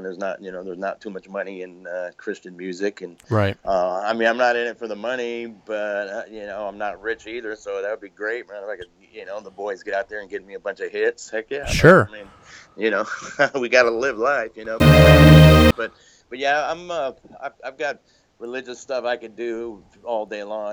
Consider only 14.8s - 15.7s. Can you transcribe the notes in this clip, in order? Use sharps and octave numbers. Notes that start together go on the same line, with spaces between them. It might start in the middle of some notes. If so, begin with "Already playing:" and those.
Already playing: D#2 D3 C5 D#5
D#2 D#3